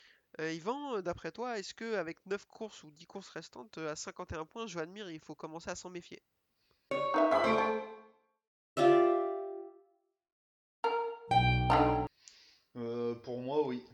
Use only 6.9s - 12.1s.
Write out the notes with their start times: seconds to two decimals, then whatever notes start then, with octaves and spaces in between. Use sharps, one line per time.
6.91 C#5
7.14 D#4 B4 E5
7.31 F3 G#3 E5 B5
7.44 A3 C5 C#6 D7
7.58 A4
8.77 F4 G4 D5 E5
10.84 A#4
11.31 B1 G5
11.70 D3 F#3 D#4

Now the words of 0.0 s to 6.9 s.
Euh, Yvan, euh, d'après toi, est-ce que avec 9 courses ou 10 courses restantes, à 51 points, Joan Mir, il faut commencer à s'en méfier?